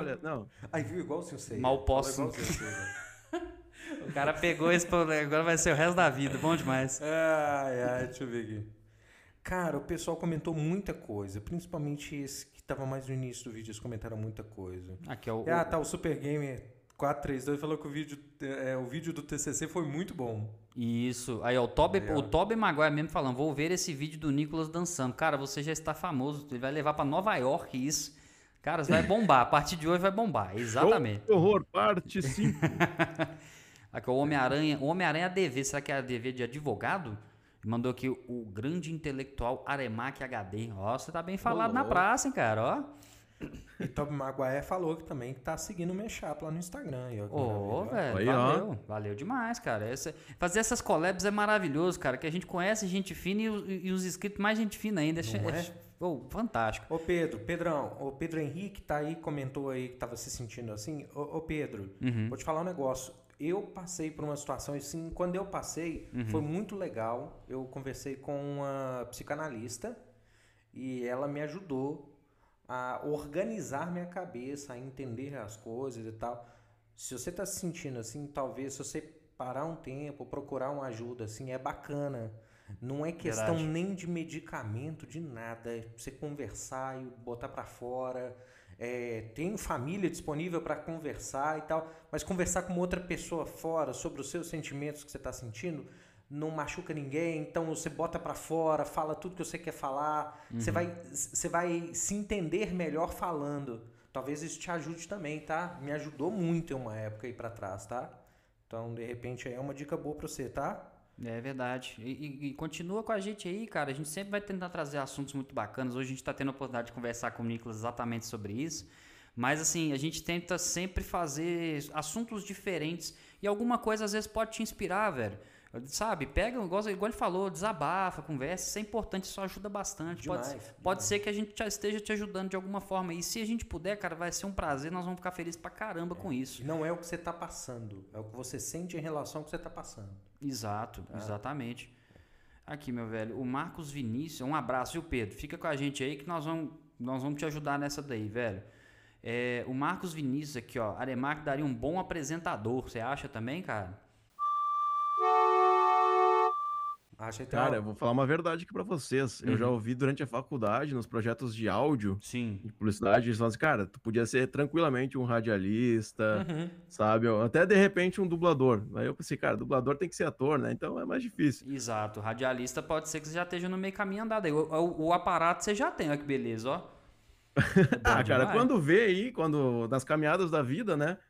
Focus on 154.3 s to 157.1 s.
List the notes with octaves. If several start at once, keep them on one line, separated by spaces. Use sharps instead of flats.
D6
F#4 A4